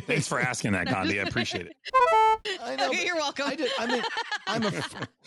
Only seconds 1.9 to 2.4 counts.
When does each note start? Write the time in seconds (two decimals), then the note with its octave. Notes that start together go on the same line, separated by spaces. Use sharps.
1.94 C5
2.00 B4
2.06 E5
2.12 A4